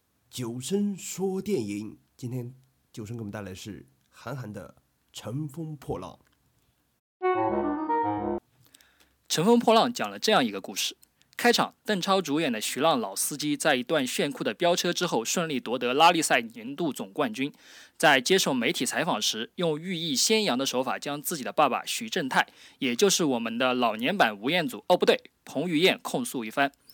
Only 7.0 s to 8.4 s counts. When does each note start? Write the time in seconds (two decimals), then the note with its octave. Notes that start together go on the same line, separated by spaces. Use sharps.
7.23 F#4
7.36 A2
7.50 C#2
7.63 D4
7.76 D#4
7.89 A#4
8.04 G#2
8.19 C#2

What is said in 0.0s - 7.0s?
“九声说电影”。今天九声给我们带来的是韩寒的《乘风破浪》。